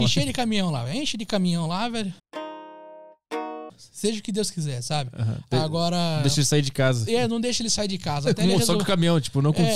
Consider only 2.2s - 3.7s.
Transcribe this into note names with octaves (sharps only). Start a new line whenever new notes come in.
F3 G#3 D#4
D#3 A#3 D#4 F#4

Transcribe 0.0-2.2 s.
Encher de caminhão lá, enche de caminhão lá, velho.